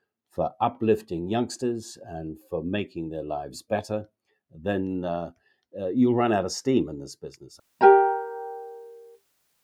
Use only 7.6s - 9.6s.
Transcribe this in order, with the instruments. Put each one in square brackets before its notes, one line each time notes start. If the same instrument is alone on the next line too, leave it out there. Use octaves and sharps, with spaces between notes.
[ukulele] G4 A#4 G5 A#5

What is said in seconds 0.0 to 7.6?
for uplifting youngsters and for making their lives better, then uh, uh, you'll run out of steam in this business.